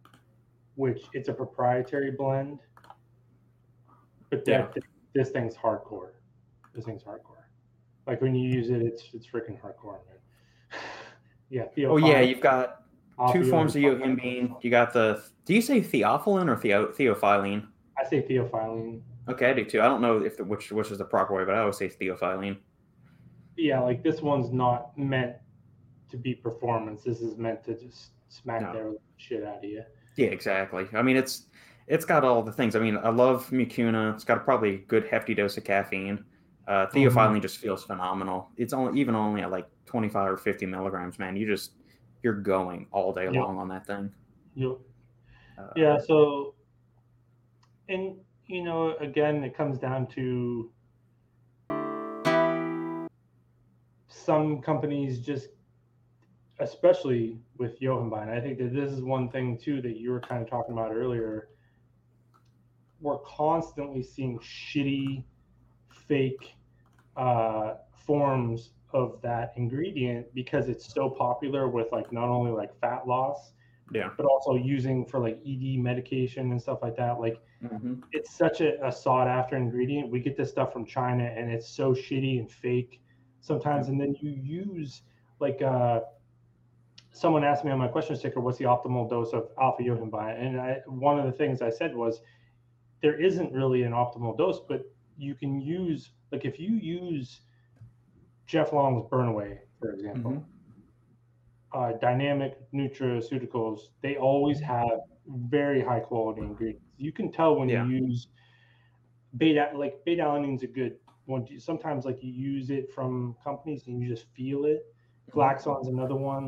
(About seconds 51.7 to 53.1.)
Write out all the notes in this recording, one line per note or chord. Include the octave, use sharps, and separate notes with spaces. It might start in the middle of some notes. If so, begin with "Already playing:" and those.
Already playing: D3 A3 E4 G4
E3 B3 E4 G4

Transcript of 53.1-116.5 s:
some companies just, especially with yohimbine, I think that this is one thing too that you were kind of talking about earlier. We're constantly seeing shitty, fake uh, forms of that ingredient because it's so popular with like not only like fat loss, Yeah. but also using for like ED medication and stuff like that. Like hmm it's such a, a sought after ingredient. We get this stuff from China and it's so shitty and fake sometimes. And then you use like uh, someone asked me on my question sticker, what's the optimal dose of alpha yohimbine? And I, one of the things I said was there isn't really an optimal dose, but you can use like if you use Jeff Long's Burnaway, for example, Mhm. uh, dynamic nutraceuticals, they always have very high quality ingredients. You can tell when Yeah. you use beta, like beta alanine's a good one. Sometimes like you use it from companies and you just feel it. Glaxon's another one.